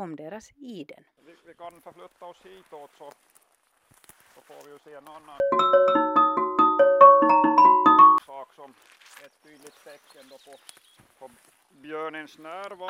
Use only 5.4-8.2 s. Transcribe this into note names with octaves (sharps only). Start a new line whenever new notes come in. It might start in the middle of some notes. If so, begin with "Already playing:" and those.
Already playing: C#5
F#4
E6
C#5
E6
D#4
D#4 D#6
F#4
D#4 D#6
C#5
C#5 C#6
D#4
A#5
D#4
B5
F#4
D#4 D#6
C#6